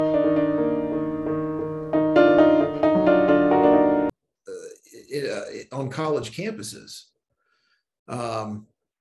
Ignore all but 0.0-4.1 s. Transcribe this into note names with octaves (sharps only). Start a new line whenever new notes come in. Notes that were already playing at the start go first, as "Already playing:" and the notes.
Already playing: D#3 D#4
D4
D#3
D4
A#3
D#3
D#3
D#3
D#3 D#4
D4 F4
D#3
D#4
D3 D#4
D#4
F#3
D4 F4
D3 D4 F4
F#4 A#4
A#3 D4
D#4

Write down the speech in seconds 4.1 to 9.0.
uh, uh, on college campuses. Um,